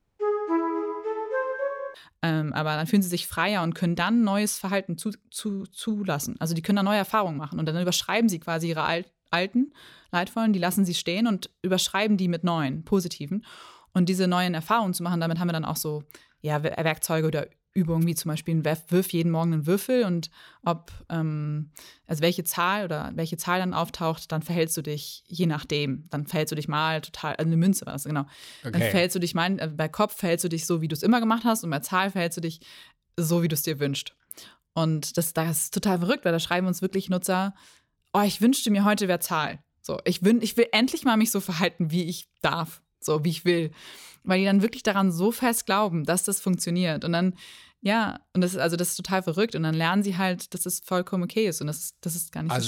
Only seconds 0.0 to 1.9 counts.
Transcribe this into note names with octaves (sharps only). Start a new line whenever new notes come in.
G#4
E4
G#4
A4
C5
C#5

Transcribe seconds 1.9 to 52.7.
Ähm, aber dann fühlen sie sich freier und können dann neues Verhalten zu, zu, zulassen. Also die können dann neue Erfahrungen machen und dann überschreiben sie quasi ihre Al alten Leidvollen, die lassen sie stehen und überschreiben die mit neuen, positiven. Und diese neuen Erfahrungen zu machen, damit haben wir dann auch so ja, Werkzeuge oder Übungen wie zum Beispiel wirf jeden Morgen einen Würfel und ob, ähm, also welche Zahl oder welche Zahl dann auftaucht, dann verhältst du dich je nachdem. Dann verhältst du dich mal total, also eine Münze war es, genau. Okay. Dann verhältst du dich mal, äh, bei Kopf verhältst du dich so, wie du es immer gemacht hast und bei Zahl verhältst du dich so, wie du es dir wünschst. Und das, das ist total verrückt, weil da schreiben uns wirklich Nutzer, oh, ich wünschte mir heute wäre Zahl. So, ich, wün, ich will endlich mal mich so verhalten, wie ich darf, so wie ich will weil die dann wirklich daran so fest glauben, dass das funktioniert. Und dann, ja, und das ist also das ist total verrückt. Und dann lernen sie halt, dass es vollkommen okay ist. Und das ist, das ist gar nicht also so.